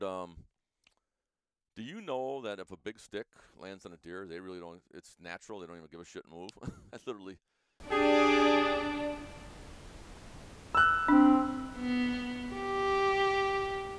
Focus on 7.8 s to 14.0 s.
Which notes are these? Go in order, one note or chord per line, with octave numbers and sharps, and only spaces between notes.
D4 G4 G#4
E6 F#6
C4 D4
B3
G4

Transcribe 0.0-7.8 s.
Um, do you know that if a big stick lands on a deer, they really don't? It's natural. They don't even give a shit and move. I literally.